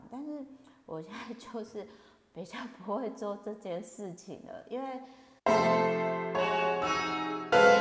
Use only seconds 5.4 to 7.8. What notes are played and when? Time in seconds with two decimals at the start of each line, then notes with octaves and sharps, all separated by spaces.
5.46 C3 F3 A3 A4 C5 E5
6.35 G#3 F#4 C#5
6.82 D#4 F#4 G#4 E6
7.52 F#3 G#3 C4 A4 B4 F5 F6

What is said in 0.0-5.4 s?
但是我现在就是。比较不会做这件事情了，因为